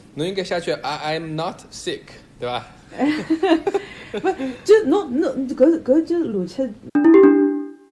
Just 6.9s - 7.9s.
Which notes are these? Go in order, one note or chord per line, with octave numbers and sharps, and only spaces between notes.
D4
E4
G4
D4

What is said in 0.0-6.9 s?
侬应该写句 I am not sick，对伐？不，就侬侬搿搿就是逻辑，呃